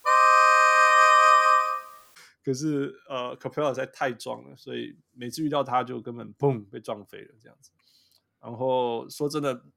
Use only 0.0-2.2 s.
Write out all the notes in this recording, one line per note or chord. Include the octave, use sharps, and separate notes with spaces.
C5 D#5 D6